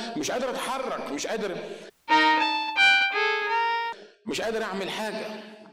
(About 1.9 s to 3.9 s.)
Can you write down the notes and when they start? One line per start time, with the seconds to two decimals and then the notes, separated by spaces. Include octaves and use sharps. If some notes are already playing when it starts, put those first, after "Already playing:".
2.09 D#4 A#4
2.39 A5
2.77 G5 F#6
3.12 G#4 A4
3.48 A#4